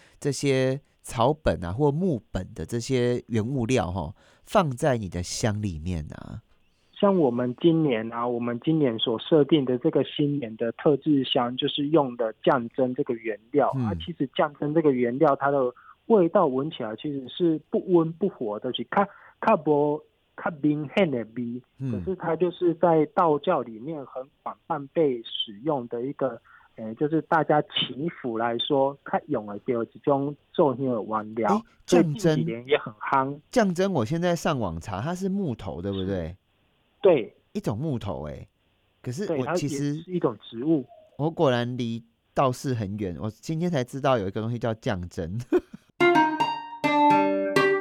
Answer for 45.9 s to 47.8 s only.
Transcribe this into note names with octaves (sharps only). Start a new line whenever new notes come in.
F4
D#4
A#5
D4
G3
G4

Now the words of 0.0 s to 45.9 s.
这些草本啊，或木本的这些原物料哈，放在你的香里面呢？像我们今年啊，我们今年所设定的这个新年的特制香，就是用的降真这个原料啊。其实降真这个原料，它的味道闻起来其实是不温不火的，去看看不看明显的味。可是它就是在道教里面很广泛被使用的一个，呃，就是大家祈福来说，看用的第二种做那个原料。降真也很夯。降真，我现在上网查，它是木头，对不对？对，一种木头，哎，可是我其实是一种植物。我果然离道士很远，我今天才知道有一个东西叫酱蒸。